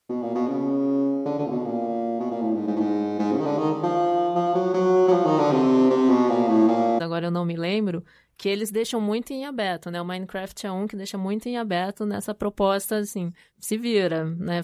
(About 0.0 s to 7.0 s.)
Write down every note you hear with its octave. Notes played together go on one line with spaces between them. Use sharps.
B2
A#2
B2
C#3
D3
D3
A#2
B2
A#2
B2
A#2
A2
G#2
G#2
A2
G#2
G#2
C#3
D#3
D3
D#3
F3
F3
F#3
F#3
F#3
F3
D#3
D3
C3
C3
B2
A#2
A2
A#2